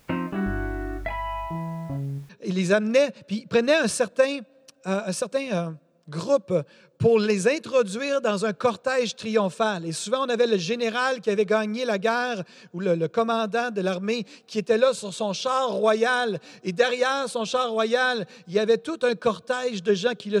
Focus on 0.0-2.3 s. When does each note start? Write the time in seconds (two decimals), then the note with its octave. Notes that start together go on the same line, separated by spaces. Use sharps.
0.09 F3 C4 D#4
0.32 G3 D4 E4 F#4
0.46 G1
1.06 E5 G#5 B5
1.51 E3
1.90 C#3